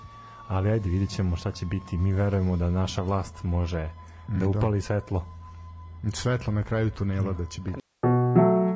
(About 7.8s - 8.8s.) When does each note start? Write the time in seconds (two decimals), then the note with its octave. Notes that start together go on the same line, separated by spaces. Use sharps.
8.03 B2
8.35 F#3 A3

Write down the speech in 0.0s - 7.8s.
ali ajde vidjet ćemo šta će biti. Mi verujemo da naša vlast može da Da. upali svetlo. Svetlo na kraju tunela da će biti.